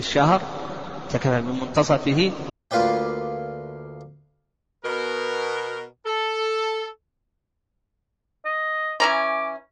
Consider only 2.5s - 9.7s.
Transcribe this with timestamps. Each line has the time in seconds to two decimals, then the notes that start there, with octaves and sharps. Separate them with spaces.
2.71 D2 A#3 F4 B4 D5 G5
4.84 B2 A#4
6.06 A4
8.45 D#5
9.00 E3 C#4 A#5 D6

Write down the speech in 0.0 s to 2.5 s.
الشهر اعتكف من منتصفه